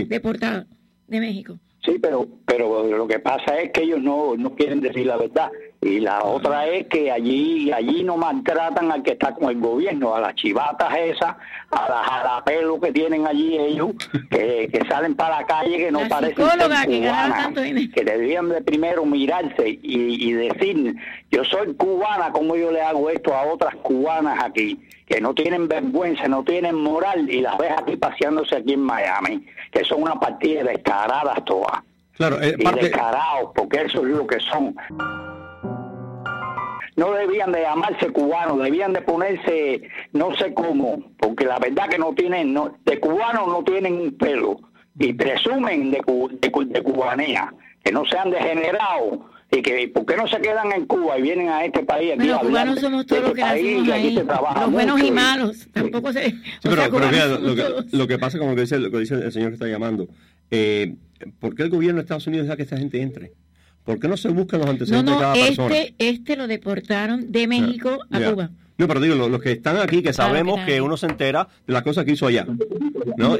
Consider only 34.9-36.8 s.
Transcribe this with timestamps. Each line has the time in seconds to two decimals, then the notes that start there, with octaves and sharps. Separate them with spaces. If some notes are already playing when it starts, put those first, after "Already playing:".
Already playing: F2 D#3 G3
34.99 D6 F6
35.63 B2 G3 C4
36.26 D6 F6
36.42 C6 D#6
36.57 B5 D6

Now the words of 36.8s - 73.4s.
No debían de llamarse cubanos, debían de ponerse no sé cómo, porque la verdad que no tienen, no, de cubanos no tienen un pelo y presumen de, de, de cubanía, que no sean degenerados y que ¿por qué no se quedan en Cuba y vienen a este país aquí Bueno, a hablar cubanos somos todos de los que este nacimos ahí, los buenos y malos. Tampoco se... Sí, pero, pero fíjate, lo, que, lo que pasa, como que dice, lo que dice el señor que está llamando, eh, ¿por qué el gobierno de Estados Unidos deja que esta gente entre? ¿Por qué no se buscan los antecedentes no, de cada persona? este, este lo deportaron de México a. Cuba. No, pero digo, lo- los, que están aquí, que Claro, sabemos que uno se entera de las cosas que hizo allá. ¿no?